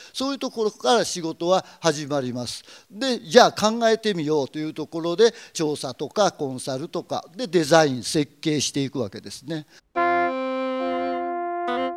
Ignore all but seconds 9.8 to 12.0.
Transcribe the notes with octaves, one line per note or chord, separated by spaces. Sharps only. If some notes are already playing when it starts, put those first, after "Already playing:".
C4 F4
F4
B3
C4